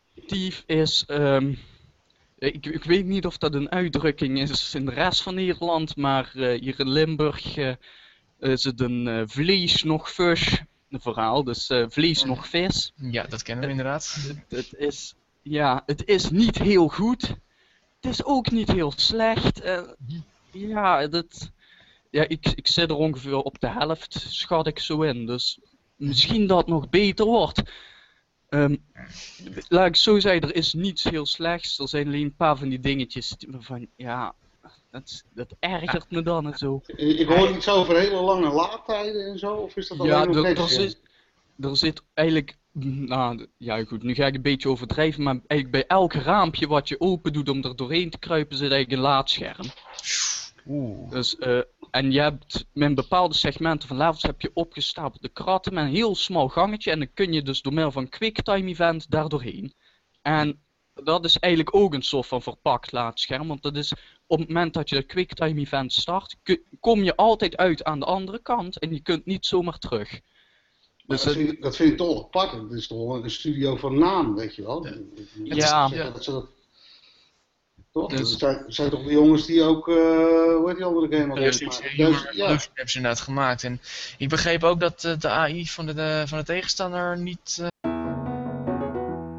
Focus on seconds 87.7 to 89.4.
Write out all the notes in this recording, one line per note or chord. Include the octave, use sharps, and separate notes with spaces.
E2 E4
F#1
B3
F#1
E2 C#4 F#4
G#4 C#5
E2
F#4 B4
E3